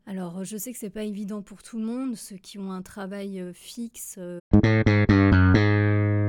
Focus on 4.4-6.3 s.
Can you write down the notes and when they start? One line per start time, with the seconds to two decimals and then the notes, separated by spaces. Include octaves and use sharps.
4.53 G#2
4.63 A2
4.86 G#2
5.09 G2
5.32 F#2
5.54 G#2